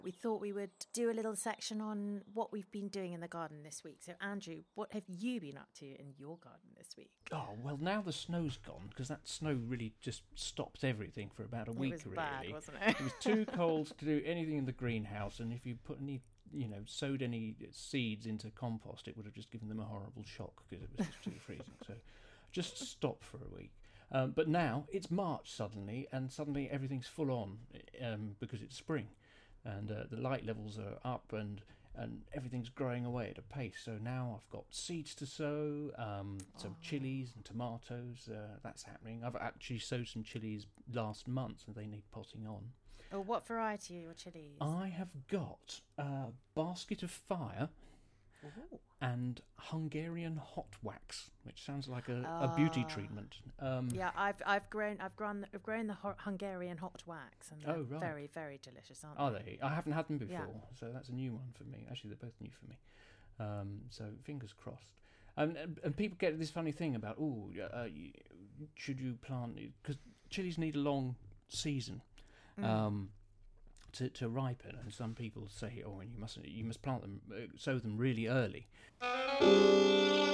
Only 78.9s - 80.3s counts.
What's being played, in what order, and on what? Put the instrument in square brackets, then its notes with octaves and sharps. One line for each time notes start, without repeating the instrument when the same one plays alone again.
[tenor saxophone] B3
C4
C#4
[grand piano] G3 C4 F4 G#4 [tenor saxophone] D4